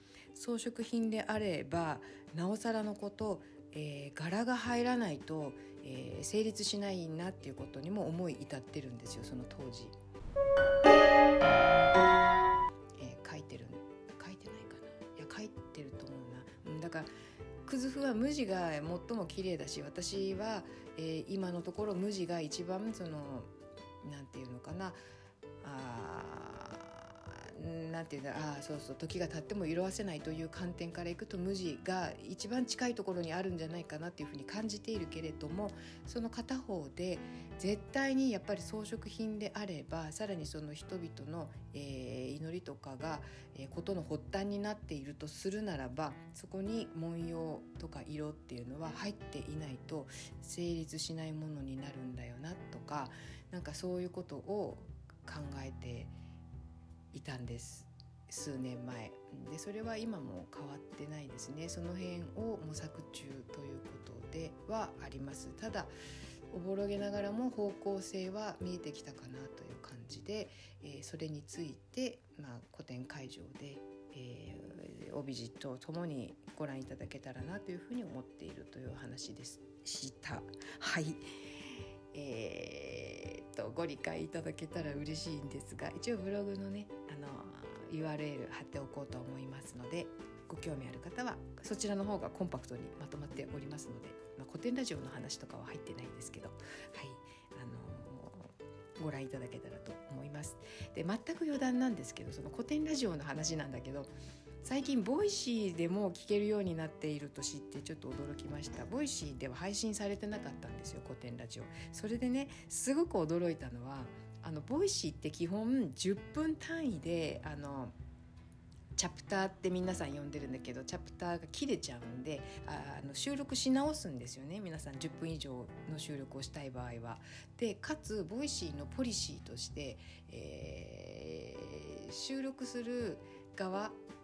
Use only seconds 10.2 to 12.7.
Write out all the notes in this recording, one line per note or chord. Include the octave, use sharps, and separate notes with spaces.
C#5
F#6
D4 G#4 D#5
A1 F5
F#3 B5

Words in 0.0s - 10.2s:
装飾品であればなおさらのこと、えー、柄が入らないと、えー、成立しないなっていうことにも思い至ってるんですよその当時、